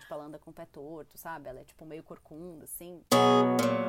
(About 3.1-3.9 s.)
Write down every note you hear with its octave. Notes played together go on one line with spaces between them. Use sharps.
B2 F#3 G#4
A#2 F#3